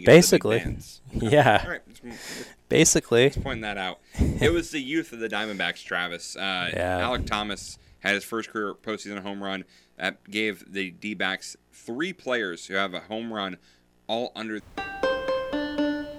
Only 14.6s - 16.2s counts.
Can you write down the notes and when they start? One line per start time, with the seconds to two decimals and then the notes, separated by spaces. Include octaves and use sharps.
14.78 G4
15.03 C5
15.28 C5
15.53 D4
15.78 D4